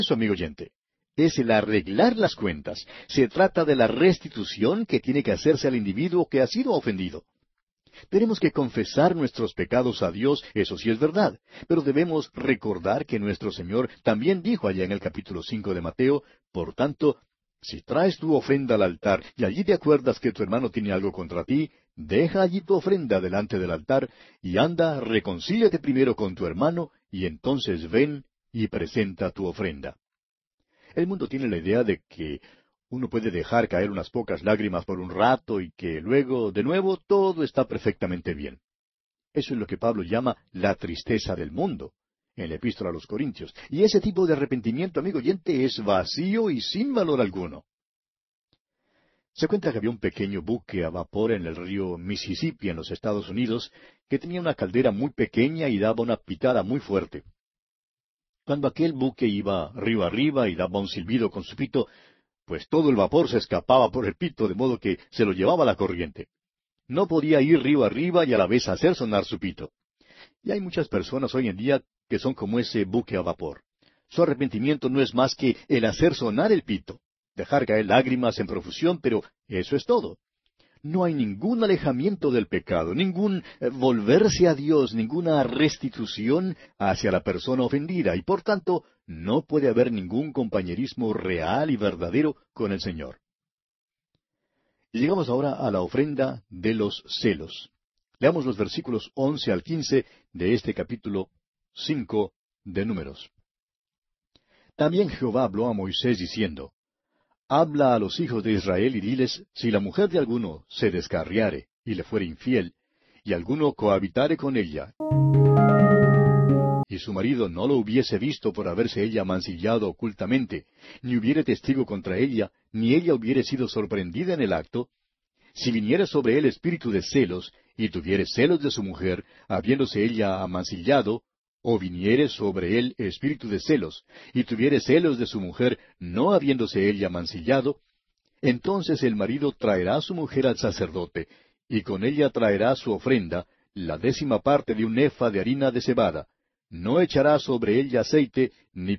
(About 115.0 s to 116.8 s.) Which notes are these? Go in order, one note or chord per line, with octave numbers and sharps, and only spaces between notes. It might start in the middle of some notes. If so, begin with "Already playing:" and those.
Already playing: D#4
C#3
C#3 G#4
G#4
G#3 F5
D#5
G3 D#5
G#4
C#3 G4
G#4
C#3
C#4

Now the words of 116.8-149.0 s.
y su marido no lo hubiese visto por haberse ella mancillado ocultamente, ni hubiere testigo contra ella, ni ella hubiere sido sorprendida en el acto, si viniere sobre él espíritu de celos, y tuviere celos de su mujer, habiéndose ella amancillado, o viniere sobre él espíritu de celos, y tuviere celos de su mujer, no habiéndose ella mancillado, entonces el marido traerá a su mujer al sacerdote, y con ella traerá su ofrenda, la décima parte de un efa de harina de cebada. No echará sobre ella aceite, ni